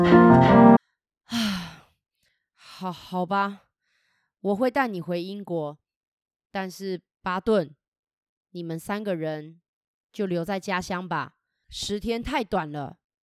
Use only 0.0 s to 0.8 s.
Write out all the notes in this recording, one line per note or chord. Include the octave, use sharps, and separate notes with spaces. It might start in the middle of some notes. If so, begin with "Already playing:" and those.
Already playing: F3
A#3 F4
C3
G3 A#3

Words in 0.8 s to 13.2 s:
：“啊，好好吧，我会带你回英国，但是巴顿，你们三个人就留在家乡吧，十天太短了。”